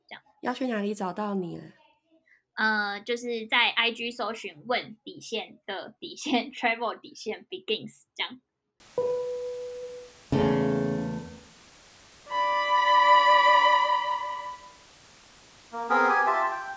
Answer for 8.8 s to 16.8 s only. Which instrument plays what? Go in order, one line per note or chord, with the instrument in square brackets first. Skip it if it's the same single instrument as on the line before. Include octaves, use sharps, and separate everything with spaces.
[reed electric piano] B4
[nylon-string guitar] E2 A3 A#3 [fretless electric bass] C#3
[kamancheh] D5 B5
[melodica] A#3
B3 C4 G#4 A#4
G4 G#5
F4 G4 E5 A5
G5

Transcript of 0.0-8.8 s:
这样要去哪里找到你？呃，就是在 IG 搜寻“问底线”的底线 Travel 底线 Begins 这样。